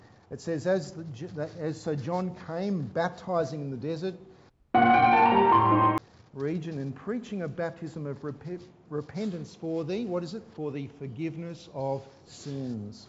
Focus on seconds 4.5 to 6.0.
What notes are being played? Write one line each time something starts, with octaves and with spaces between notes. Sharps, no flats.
A#2 F#5
A#2 G5
A#3 A5
A#5
G3
A2 C6
D#4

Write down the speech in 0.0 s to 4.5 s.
It says, as, the, as so John came baptizing in the desert